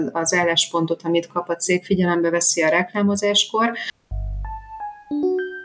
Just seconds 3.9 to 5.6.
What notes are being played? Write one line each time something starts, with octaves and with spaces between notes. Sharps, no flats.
G1
A5
G#5
D4
F#4
G6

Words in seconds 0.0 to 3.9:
az álláspontot, amit kap a cég, figyelembe veszi a reklámozáskor,